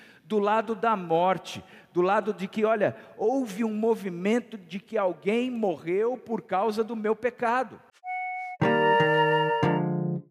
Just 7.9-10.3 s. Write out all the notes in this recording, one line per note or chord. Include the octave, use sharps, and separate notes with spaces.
F#5
D#3 G3 A#3 A#4 D5 A#5
D#3
D3 F3 G#3